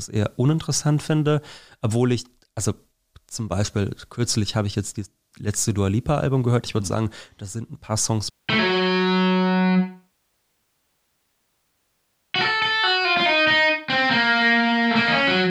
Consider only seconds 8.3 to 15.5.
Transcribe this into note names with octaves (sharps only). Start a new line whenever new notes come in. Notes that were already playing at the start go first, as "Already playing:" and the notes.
A3
F#3
F#4
A4
A4
F#4
F4
F4
D#4
D#4
C4
A#3
A3
A#3
D#4
C#4
F#3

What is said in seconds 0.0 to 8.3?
ist, eher uninteressant finde, obwohl ich, also zum Beispiel kürzlich habe ich jetzt die letzte Dua Lipa Album gehört. Ich würde sagen, da sind ein paar Songs